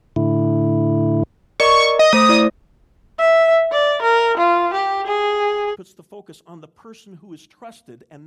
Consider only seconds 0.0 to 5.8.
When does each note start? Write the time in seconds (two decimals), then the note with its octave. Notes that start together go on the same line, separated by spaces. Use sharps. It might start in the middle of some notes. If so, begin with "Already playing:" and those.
0.16 A2 D3 E4
1.60 A#4 D5 D#5 C#6
1.99 D#5
2.13 A3 C5 D#6 A#6
2.29 E4 D5
3.19 E5
3.72 D5
4.02 A#4
4.38 F4
4.74 G4
5.07 G#4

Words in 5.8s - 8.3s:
puts the focus on the person who is trusted and